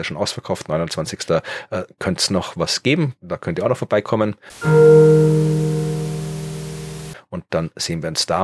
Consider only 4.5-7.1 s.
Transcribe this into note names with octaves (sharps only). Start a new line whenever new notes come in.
C2 D#3 G#4 A#4 F6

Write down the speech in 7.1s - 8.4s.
und dann sehen wir uns da.